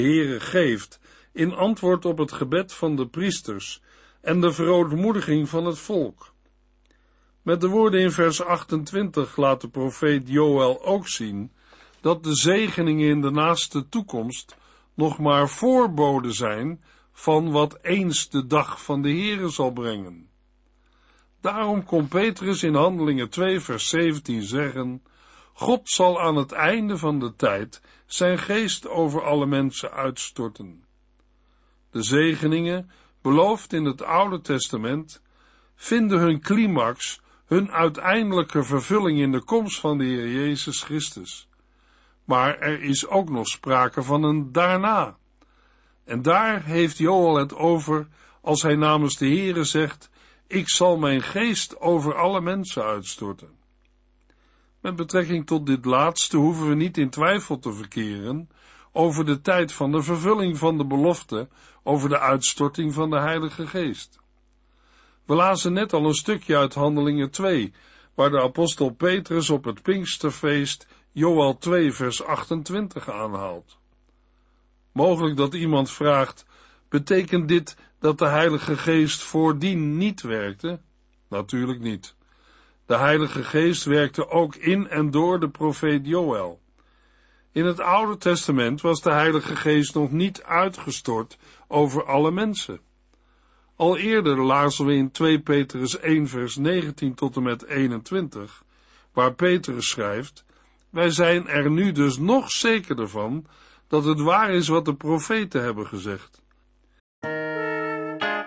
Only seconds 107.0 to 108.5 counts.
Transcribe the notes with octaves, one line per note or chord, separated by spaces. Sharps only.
D#3 A#4
A4
G#3 D4 F4 G#4 F5